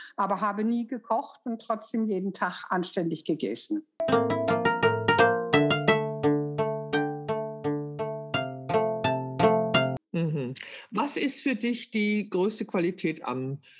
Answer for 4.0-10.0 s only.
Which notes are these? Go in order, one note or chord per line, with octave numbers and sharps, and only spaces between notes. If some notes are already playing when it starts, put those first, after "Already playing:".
Already playing: E4
A2 A#3 C4
E4
F3 A#3 F4
A#4
A2 A#4
A#4
F3 A#3 C5
D3 E5
F5
A3 E5
D3
A3
D3 G5
A3
D3
A3
C3 F5
F3 A3
C3 A5
F3 A3
C3 F5